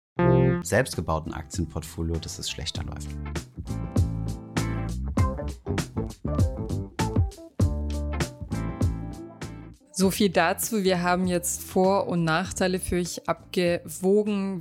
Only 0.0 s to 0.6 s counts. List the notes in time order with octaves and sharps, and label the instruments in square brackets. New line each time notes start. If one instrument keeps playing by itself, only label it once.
[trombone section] C2 C3 [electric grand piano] F3